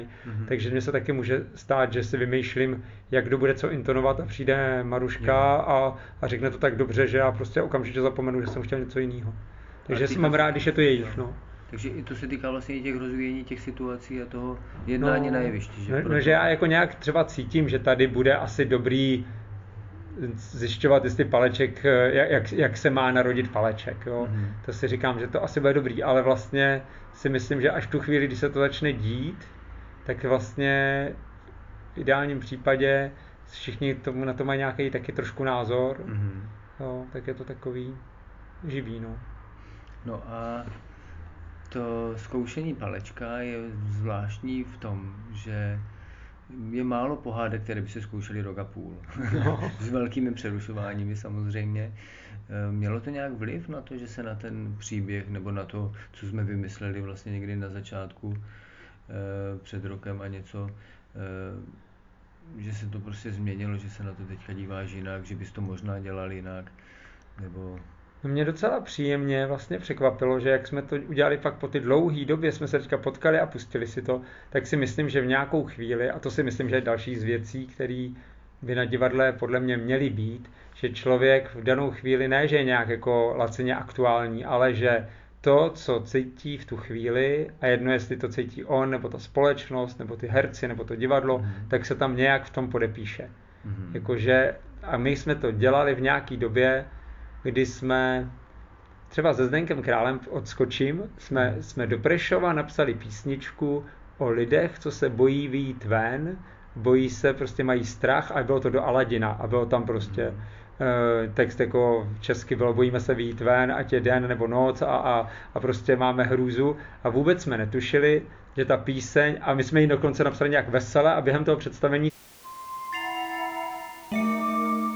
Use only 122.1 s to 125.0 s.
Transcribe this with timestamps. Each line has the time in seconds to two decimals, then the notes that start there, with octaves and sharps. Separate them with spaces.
122.41 C6
122.93 E4 F#5 A#5 A6 C7 F7
124.12 A3 D#4 A#4 E5 D6 C#7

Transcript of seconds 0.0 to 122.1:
Mm-hmm. Takže mně se taky může stát, že si vymýšlím, jak kdo bude co intonovat a přijde Maruška a, a řekne to tak dobře, že já prostě okamžitě zapomenu, že jsem chtěl něco jiného. Takže si mám rád, když je to jejich. No. Takže i to se týká vlastně těch rozvíjení těch situací a toho jednání no, na jevišti. Že, no, proto... no, že já jako nějak třeba cítím, že tady bude asi dobrý zjišťovat, jestli paleček, eh, jak, jak se má narodit paleček. Jo. Mm-hmm. To si říkám, že to asi bude dobrý, ale vlastně si myslím, že až tu chvíli, kdy se to začne dít, tak vlastně v ideálním případě všichni tomu, na to mají nějaký taky trošku názor, mm-hmm. jo, tak je to takový živý. No. no a to zkoušení palečka je zvláštní v tom, že je málo pohádek, které by se zkoušely rok a půl. No. S velkými přerušováními samozřejmě. Eh, mělo to nějak vliv na to, že se na ten příběh nebo na to, co jsme vymysleli vlastně někdy na začátku eh, před rokem a něco, eh, že se to prostě změnilo, že se na to teďka díváš jinak, že bys to možná dělal jinak, nebo mě docela příjemně vlastně překvapilo, že jak jsme to udělali fakt po ty dlouhé době, jsme se teďka potkali a pustili si to, tak si myslím, že v nějakou chvíli, a to si myslím, že je další z věcí, které by na divadle podle mě měly být, že člověk v danou chvíli ne, že je nějak jako laceně aktuální, ale že to, co cítí v tu chvíli, a jedno jestli to cítí on, nebo ta společnost, nebo ty herci, nebo to divadlo, mm. tak se tam nějak v tom podepíše. Mm. Jakože, a my jsme to dělali v nějaký době, kdy jsme třeba se Zdenkem Králem odskočím, jsme, jsme do Prešova napsali písničku o lidech, co se bojí vyjít ven, bojí se, prostě mají strach a bylo to do Aladina a bylo tam prostě uh, text jako česky bylo bojíme se vyjít ven, ať je den nebo noc a, a, a prostě máme hrůzu a vůbec jsme netušili, že ta píseň, a my jsme ji dokonce napsali nějak vesele a během toho představení